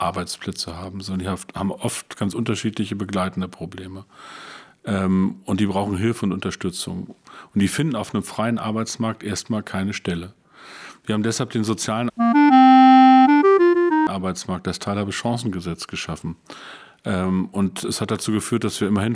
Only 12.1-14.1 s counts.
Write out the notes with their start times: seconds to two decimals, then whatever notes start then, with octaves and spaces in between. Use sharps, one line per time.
12.19 A#3
12.34 D4
12.50 C4
13.27 D4
13.43 G4
13.59 F4
13.75 F4
13.90 D#4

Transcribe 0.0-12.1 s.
Arbeitsplätze haben, sondern die haben oft ganz unterschiedliche begleitende Probleme. Ähm, und die brauchen Hilfe und Unterstützung. Und die finden auf einem freien Arbeitsmarkt erstmal keine Stelle. Wir haben deshalb den sozialen